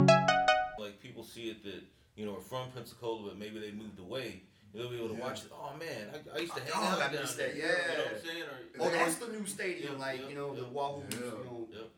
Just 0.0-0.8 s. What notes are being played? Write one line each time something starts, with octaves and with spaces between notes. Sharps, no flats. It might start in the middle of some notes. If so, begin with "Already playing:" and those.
Already playing: C#3 F#3 C#4
E5 G#5
D#5 F#5
D#5 F#5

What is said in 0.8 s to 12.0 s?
Like people see it that you know are from Pensacola, but maybe they moved away. They'll be able to Yeah. watch it. Oh man, I, I used to oh, hang Oh, out that down miss there. that, You know what. I'm saying? Or, Oh, that's the new stadium, Yeah, like yeah, you know the yeah. Wahoo. Yeah. You know, Yep.